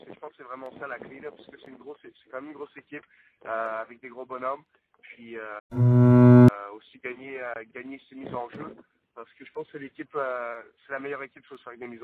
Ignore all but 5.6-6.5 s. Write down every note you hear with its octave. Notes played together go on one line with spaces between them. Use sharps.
B2